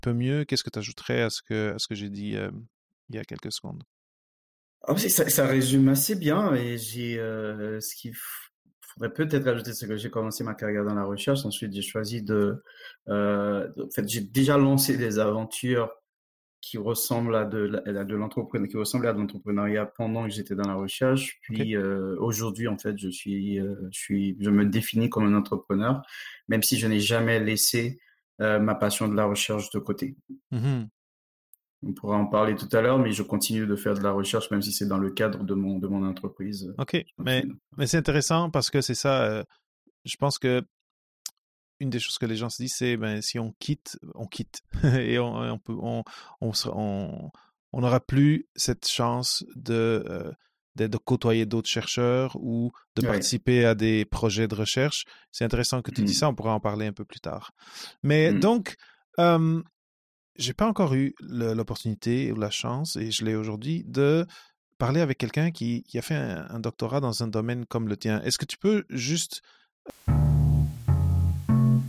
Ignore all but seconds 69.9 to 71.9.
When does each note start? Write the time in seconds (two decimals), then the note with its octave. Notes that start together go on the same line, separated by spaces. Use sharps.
70.08 D2 A#2 D3
70.88 F2 C#3
71.49 C3 A3